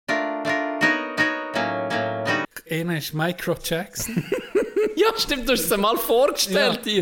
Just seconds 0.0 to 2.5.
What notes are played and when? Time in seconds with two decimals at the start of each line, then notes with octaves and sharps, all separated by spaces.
0.08 A3 D4 F4 A#4
0.45 A3 D4 F4 A#4
0.81 B3 D#4 F#4 A#4 C#5
1.17 B3 D#4 F#4 A#4 C#5
1.54 A2 F#3 A#3 C#4
1.90 A2 F#3 A#3 C#4
2.25 D3 G3 B3 D#4 F#4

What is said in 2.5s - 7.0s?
Einer ist Micro Jackson. Ja, stimmt, du hast es mal vorgestellt, Ja.